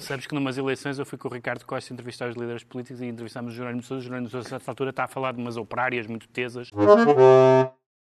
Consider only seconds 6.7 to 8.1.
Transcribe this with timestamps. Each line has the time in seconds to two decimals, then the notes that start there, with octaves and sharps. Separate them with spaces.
6.74 G#2
6.84 G#3
6.94 A#3
7.04 D3
7.15 C3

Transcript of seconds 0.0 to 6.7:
Sabes que numas eleições eu fui com o Ricardo Costa entrevistar os líderes políticos e entrevistámos o Jerónimo de Sousa. O Jerónimo de Sousa, a certa altura, está a falar de umas operárias muito